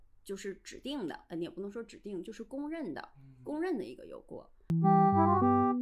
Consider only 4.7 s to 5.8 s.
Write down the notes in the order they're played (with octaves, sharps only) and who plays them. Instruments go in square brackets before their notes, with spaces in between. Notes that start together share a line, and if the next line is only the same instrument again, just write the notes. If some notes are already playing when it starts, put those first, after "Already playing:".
Already playing: [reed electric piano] E3
[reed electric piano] G3 [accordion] G4
[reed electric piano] G2 [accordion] E4
[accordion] F4
F#4
[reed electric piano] B3 [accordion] G4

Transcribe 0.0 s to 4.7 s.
就是指定的，呃，也不能说指定，就是公认的，公认的一个油锅，